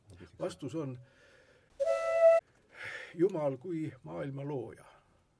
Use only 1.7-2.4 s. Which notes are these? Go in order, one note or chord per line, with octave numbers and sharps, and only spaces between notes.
C#5
E5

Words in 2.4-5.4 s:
Jumal kui maailma looja.